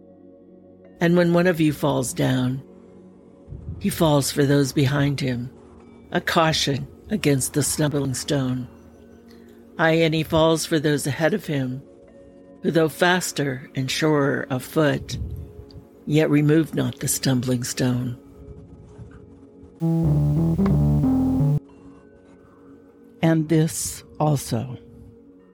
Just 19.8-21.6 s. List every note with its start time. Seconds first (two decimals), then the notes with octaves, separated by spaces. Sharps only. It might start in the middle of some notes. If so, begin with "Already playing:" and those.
Already playing: E3
20.03 D2 D3
20.36 E1 E3
20.59 G3
20.69 D2 D3
20.80 A3
21.03 E1 C4
21.40 D3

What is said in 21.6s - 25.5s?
And this also,